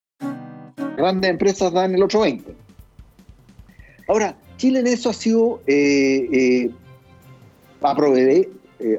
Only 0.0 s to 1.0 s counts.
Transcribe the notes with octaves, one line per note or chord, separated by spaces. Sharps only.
C3 D#3 G3 B3 C#4 D4
D3 F#3 A#3 C#4 D#4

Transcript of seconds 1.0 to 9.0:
grandes empresas dan el otro 20%. Ahora, Chile en eso ha sido, eh, eh, eh,